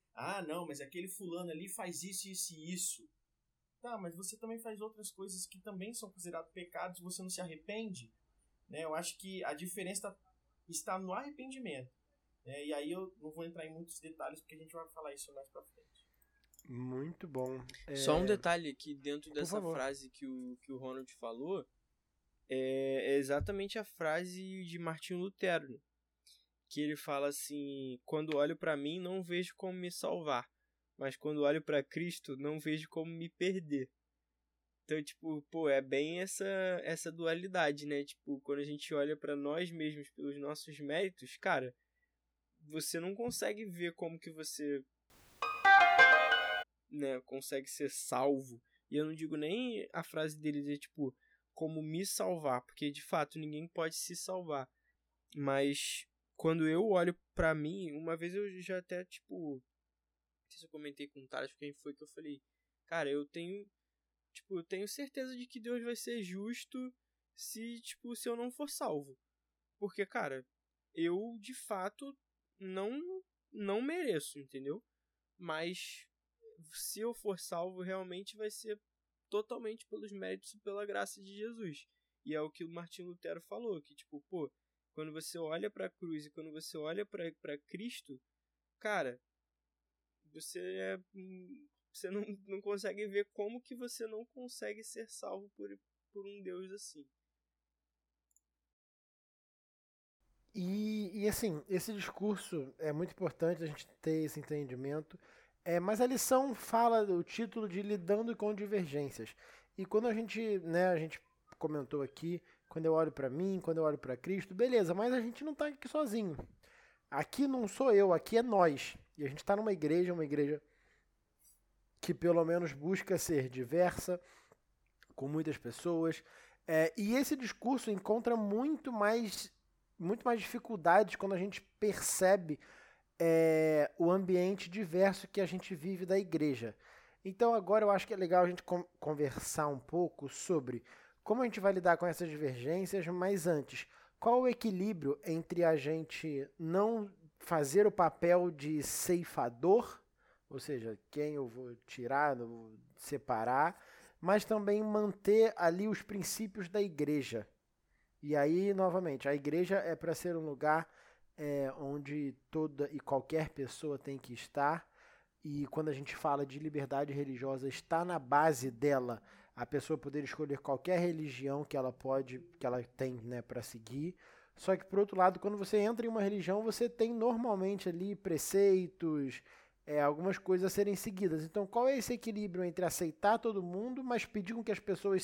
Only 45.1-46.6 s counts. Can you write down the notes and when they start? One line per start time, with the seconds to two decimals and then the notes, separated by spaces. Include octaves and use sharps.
45.42 D#6
45.65 G4
45.80 F4
45.99 C4
46.12 D#5
46.32 F#5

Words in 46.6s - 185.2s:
né, consegue ser salvo. E eu não digo nem a frase dele de tipo, como me salvar, porque de fato ninguém pode se salvar. Mas quando eu olho para mim, uma vez eu já até tipo, não sei se eu comentei com o Thales quem foi que eu falei, cara, eu tenho tipo, eu tenho certeza de que Deus vai ser justo se tipo, se eu não for salvo. Porque, cara, eu de fato não não mereço, entendeu? Mas se eu for salvo, realmente vai ser totalmente pelos méritos e pela graça de Jesus. E é o que o Martin Lutero falou, que tipo, pô, quando você olha para a cruz e quando você olha para Cristo, cara, você é você não, não consegue ver como que você não consegue ser salvo por, por um Deus assim. E, e assim, esse discurso é muito importante a gente ter esse entendimento. É, mas a lição fala o título de lidando com divergências. E quando a gente, né, a gente comentou aqui, quando eu olho para mim, quando eu olho para Cristo, beleza, mas a gente não está aqui sozinho. Aqui não sou eu, aqui é nós. E a gente está numa igreja, uma igreja que pelo menos busca ser diversa, com muitas pessoas. É, e esse discurso encontra muito mais muito mais dificuldades quando a gente percebe é, o ambiente diverso que a gente vive da igreja. Então agora eu acho que é legal a gente conversar um pouco sobre como a gente vai lidar com essas divergências, mas antes, qual o equilíbrio entre a gente não fazer o papel de ceifador, ou seja, quem eu vou tirar, eu vou separar, mas também manter ali os princípios da igreja. E aí, novamente, a igreja é para ser um lugar é, onde toda e qualquer pessoa tem que estar. E quando a gente fala de liberdade religiosa, está na base dela a pessoa poder escolher qualquer religião que ela pode, que ela tem, né, para seguir. Só que por outro lado, quando você entra em uma religião, você tem normalmente ali preceitos, é, algumas coisas a serem seguidas. Então, qual é esse equilíbrio entre aceitar todo mundo, mas pedir com que as pessoas